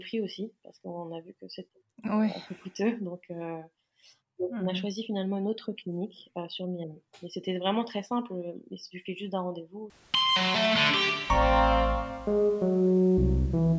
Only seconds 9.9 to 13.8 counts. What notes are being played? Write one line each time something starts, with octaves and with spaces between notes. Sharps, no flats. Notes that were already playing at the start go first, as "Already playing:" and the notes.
C6
F#3
A3
D3
G4
A1 C4 D5 F5 A#5 C#6
G#3
F#3
C2
E3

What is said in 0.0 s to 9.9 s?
prix aussi, parce qu'on a vu que c'était un peu coûteux. Donc, on a mmh choisi finalement une autre clinique sur Miami. Mais c'était vraiment très simple, il suffit juste d'un rendez-vous,